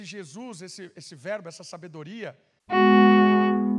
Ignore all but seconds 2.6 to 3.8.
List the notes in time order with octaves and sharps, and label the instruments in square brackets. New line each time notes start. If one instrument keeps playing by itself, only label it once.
[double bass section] G#3 B3 [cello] F#4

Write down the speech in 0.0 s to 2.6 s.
Jesus, esse, esse verbo, essa sabedoria,